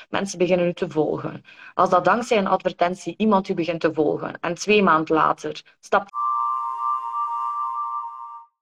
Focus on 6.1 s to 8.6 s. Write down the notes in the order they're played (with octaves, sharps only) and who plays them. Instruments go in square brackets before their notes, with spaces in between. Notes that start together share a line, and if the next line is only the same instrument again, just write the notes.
[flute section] A#5 C6 D6